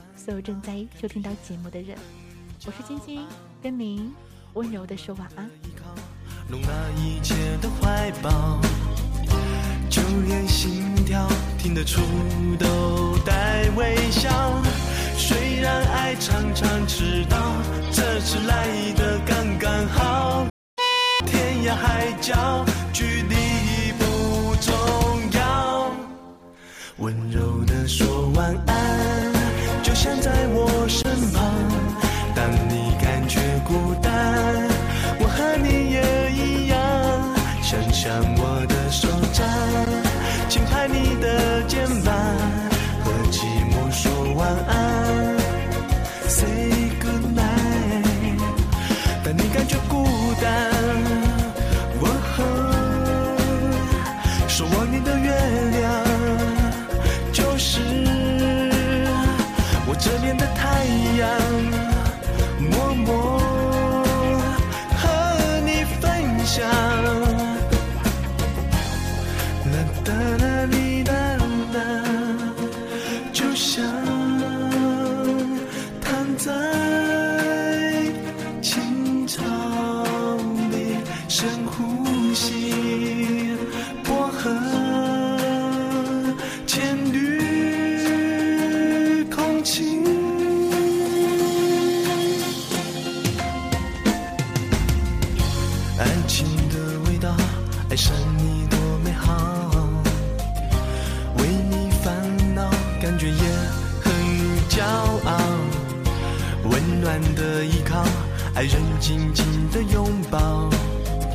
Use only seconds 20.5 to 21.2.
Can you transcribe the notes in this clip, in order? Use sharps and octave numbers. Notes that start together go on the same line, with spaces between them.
B4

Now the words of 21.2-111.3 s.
天涯海角，距离温柔的说晚安。就像在我身旁，当你感觉孤单，我和你也一样。想想我的手掌，轻拍你的肩膀，和寂寞说晚安，Say good night。当你感觉孤单，的太阳，默默和你分享。啦哒啦哩哒啦，就像躺在爱人紧紧的拥抱，